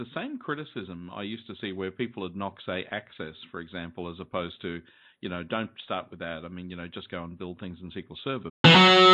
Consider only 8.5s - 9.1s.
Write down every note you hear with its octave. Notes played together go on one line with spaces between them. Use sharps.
E3
F#3